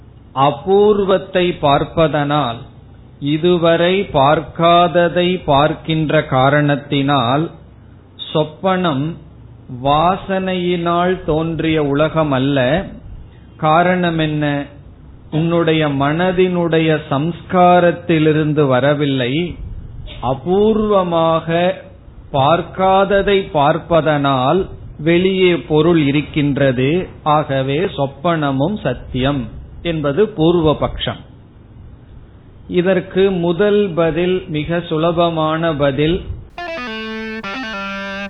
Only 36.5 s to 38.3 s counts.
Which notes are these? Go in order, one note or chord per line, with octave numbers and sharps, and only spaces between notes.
F4
E4
B3
A3
G3
C4
A3
G3